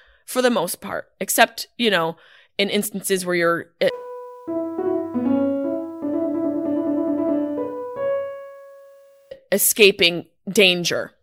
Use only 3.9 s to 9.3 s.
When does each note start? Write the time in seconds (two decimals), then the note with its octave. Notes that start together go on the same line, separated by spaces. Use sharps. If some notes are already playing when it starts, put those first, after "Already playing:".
Already playing: B4
4.47 E4
4.78 F#4
4.86 E4
5.14 B3
5.25 C#4
5.64 E4
6.02 D4
6.13 E4
6.24 D4
6.34 E4
6.44 D4
6.55 E4
6.65 D4
6.76 E4
6.87 D4
6.97 E4
7.07 D4
7.18 E4
7.28 D4
7.57 B4
7.96 C#5